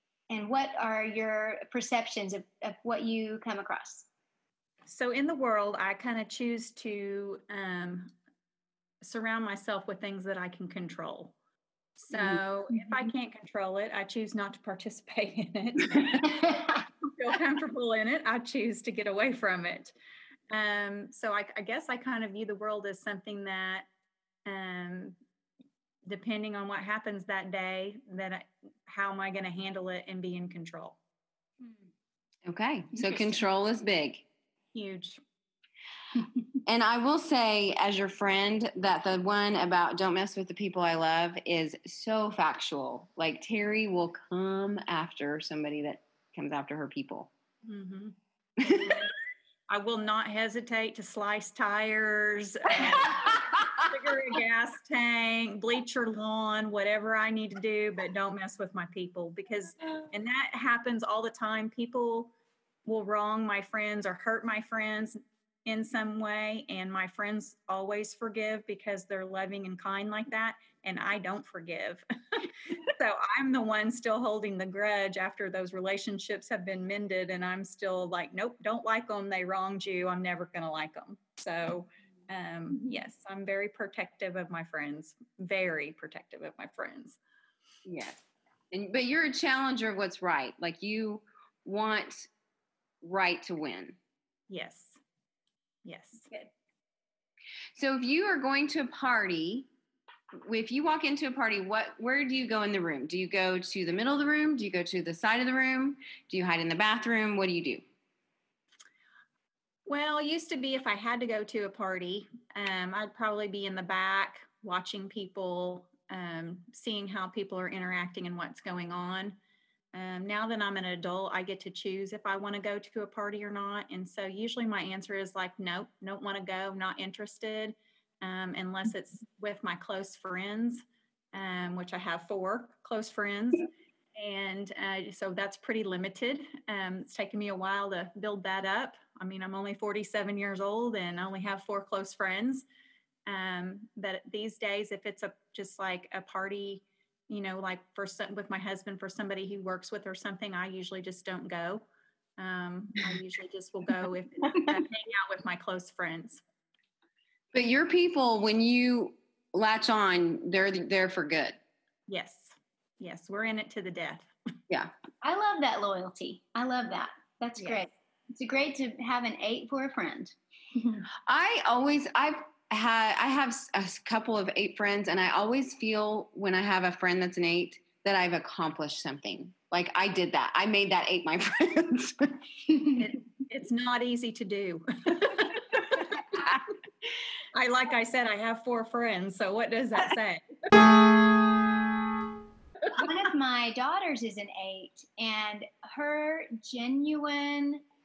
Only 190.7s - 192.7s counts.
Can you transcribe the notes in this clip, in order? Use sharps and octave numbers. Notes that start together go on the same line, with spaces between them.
A3 G#4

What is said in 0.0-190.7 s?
And what are your perceptions of, of what you come across? So in the world, I kind of choose to um, surround myself with things that I can control. So if I can't control it, I choose not to participate in it. feel comfortable in it, I choose to get away from it. Um, so I, I guess I kind of view the world as something that, um, depending on what happens that day, that I, how am I going to handle it and be in control? okay, so control is big. Huge. And I will say, as your friend, that the one about don't mess with the people I love is so factual. Like Terri will come after somebody that comes after her people. hmm I will not hesitate to slice tires, uh, figure a gas tank, bleach your lawn, whatever I need to do, but don't mess with my people because, and that happens all the time. People will wrong my friends or hurt my friends in some way, and my friends always forgive because they're loving and kind like that, and I don't forgive. so I'm the one still holding the grudge after those relationships have been mended, and I'm still like, nope, don't like them. They wronged you. I'm never going to like them. So, um, yes, I'm very protective of my friends, very protective of my friends. Yes. And but you're a challenger of what's right. Like you want right to win. Yes. Yes. Good. So if you are going to a party, if you walk into a party, what where do you go in the room? Do you go to the middle of the room? Do you go to the side of the room? Do you hide in the bathroom? What do you do? Well, used to be if I had to go to a party, um, I'd probably be in the back watching people, um, seeing how people are interacting and what's going on. Um, now that I'm an adult, I get to choose if I want to go to a party or not. And so usually my answer is like, nope, don't want to go, not interested, um, unless it's with my close friends, um, which I have four close friends. And uh, so that's pretty limited. Um, it's taken me a while to build that up. I mean, I'm only 47 years old and I only have four close friends. Um, but these days, if it's a just like a party, you know, like for some, with my husband for somebody he works with or something, I usually just don't go. Um, I usually just will go if uh, hang out with my close friends. But your people, when you latch on, they're there for good. Yes, yes, we're in it to the death. Yeah. I love that loyalty. I love that. That's Yes. great. It's great to have an eight for a friend. I always I've had I have a couple of eight friends, and I always feel when I have a friend that's an eight that I've accomplished something. Like I did that. I made that eight my friends. It, it's not easy to do. I like I said, I have four friends. So what does that say?